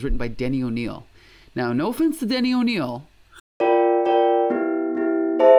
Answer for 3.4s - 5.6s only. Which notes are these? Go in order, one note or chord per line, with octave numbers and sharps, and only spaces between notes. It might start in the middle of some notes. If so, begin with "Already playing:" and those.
F4 A#4 D5 G5
F4 A#4 D5 G5
B3 E4 G4
B3 E4 G4
G#4 C5 E5 A5